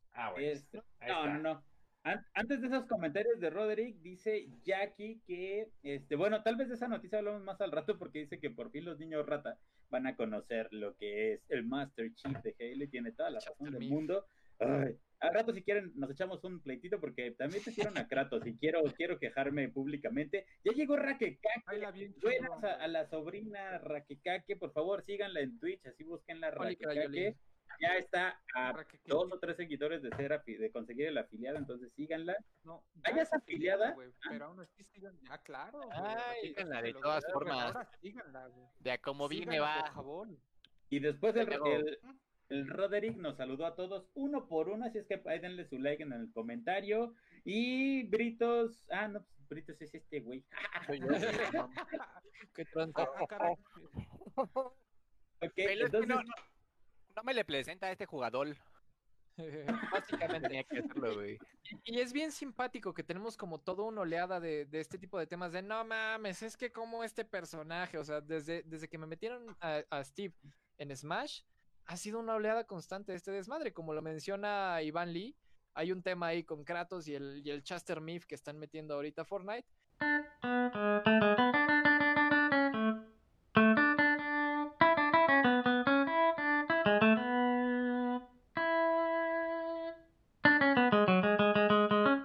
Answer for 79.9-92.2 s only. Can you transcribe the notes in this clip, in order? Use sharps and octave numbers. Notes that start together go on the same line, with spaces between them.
D4
B3
G#3
A3
G#3
B3
D4
D4
D4
D4
D4
D4
C#4
A3
A3
D4
D4
D4
E4
D4
E4
C#4
B3
B3
C#4
E4
D4
E4
G#3
A3
B3
E4
D4
C#4
B3
G#3
F#3
G#3
G#3
G#3
G#3
G#3
C#4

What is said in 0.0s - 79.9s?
Ah, bueno. Este, no, no, no. Antes de esos comentarios de Roderick, dice Jackie que, este, bueno, tal vez de esa noticia hablamos más al rato porque dice que por fin los niños rata van a conocer lo que es el Master Chief de Halo y tiene toda la razón del mundo. Ay, al rato, si quieren, nos echamos un pleitito porque también te hicieron a Kratos y quiero, quiero quejarme públicamente. Ya llegó Raquecaque. Buenas a, la sobrina Raquecaque. Por favor, síganla en Twitch, así busquen la Raquecaque. Ya está a dos o tres seguidores de ser de conseguir el afiliado, entonces síganla. No, ya es afiliada. pero aún así síganla, ya claro. síganla de todas formas. De a como viene va. Y después el, el, el Roderick nos saludó a todos uno por uno, así es que ahí denle su like en el comentario. Y Britos, ah, no, pues, Britos es este güey. Qué tronco. okay, entonces... no, no, me le presenta a este jugador. Básicamente tenía que hacerlo, güey. Y es bien simpático que tenemos como toda una oleada de, de, este tipo de temas de no mames, es que como este personaje, o sea, desde, desde que me metieron a, a Steve en Smash, ha sido una oleada constante de este desmadre. Como lo menciona Iván Lee, hay un tema ahí con Kratos y el, y el Chaster Myth que están metiendo ahorita Fortnite,